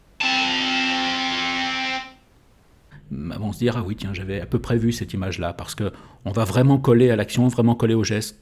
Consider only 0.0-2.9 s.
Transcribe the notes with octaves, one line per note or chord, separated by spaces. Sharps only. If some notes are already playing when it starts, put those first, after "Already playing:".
C4 A5